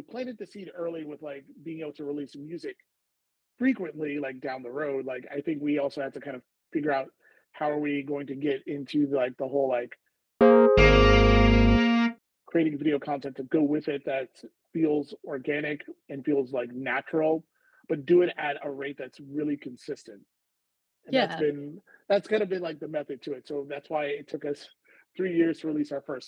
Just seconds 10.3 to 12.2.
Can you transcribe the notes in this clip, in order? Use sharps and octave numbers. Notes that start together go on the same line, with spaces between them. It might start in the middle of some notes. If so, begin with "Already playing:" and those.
A#3 G#4 C5
G#1 A#3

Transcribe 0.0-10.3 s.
planted the seed early with like being able to release music frequently like down the road, like I think we also have to kind of figure out how are we going to get into like the whole like